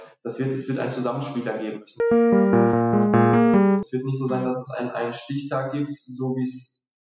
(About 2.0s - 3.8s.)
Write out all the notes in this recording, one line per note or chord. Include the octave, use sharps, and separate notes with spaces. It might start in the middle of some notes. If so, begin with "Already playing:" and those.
Already playing: A#4
A#3
G3
A#2
A#2
G#3
A#2 G#4
A#3
G3